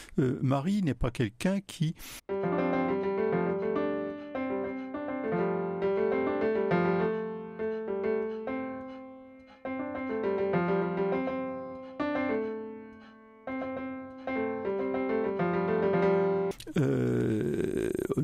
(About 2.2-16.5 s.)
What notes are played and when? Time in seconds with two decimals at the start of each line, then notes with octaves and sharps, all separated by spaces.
2.29 G3
2.43 F3
2.52 D4
2.58 C4
2.73 C4
2.88 G3
3.03 G3
3.18 A3
3.32 F3
3.47 G3
3.62 A3
3.76 D4
4.35 C4
4.50 G3
4.64 C4
4.94 D4
5.08 C4
5.24 A3
5.32 F3
5.39 G3
5.82 G3
5.97 A3
6.12 C4
6.27 D4
6.41 A3
6.55 G3
6.71 F3
6.85 G3
7.00 A3
7.59 A3
7.88 G3
8.04 A3
8.47 C4
9.65 C4
9.79 D4
9.95 C4
10.09 A3
10.23 G3
10.38 G3
10.53 F3
10.68 G3
10.82 G3
10.97 G3
11.12 C4
11.27 C4
12.00 D4
12.15 C4
12.29 A3
13.47 C4
13.62 C4
13.77 C4
14.27 C4
14.36 A3
14.65 G3
14.79 C4
14.94 C4
15.09 A3
15.24 G3
15.39 F3
15.53 G3
15.68 A3
15.82 G3
15.93 F3
16.02 G3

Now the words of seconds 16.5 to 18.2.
euh,